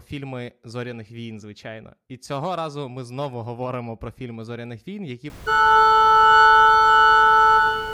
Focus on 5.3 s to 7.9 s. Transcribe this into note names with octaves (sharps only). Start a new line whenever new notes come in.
A4 F#6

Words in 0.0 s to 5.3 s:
фільми зоряних війн, звичайно. І цього разу ми знову говоримо про фільми зоряних війн, які,